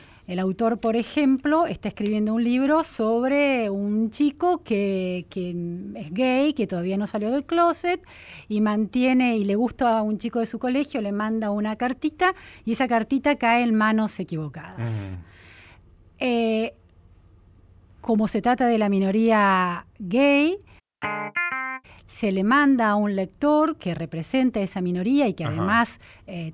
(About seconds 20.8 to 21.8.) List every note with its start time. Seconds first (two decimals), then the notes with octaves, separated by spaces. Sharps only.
21.03 D3 G#3
21.36 F4
21.52 C4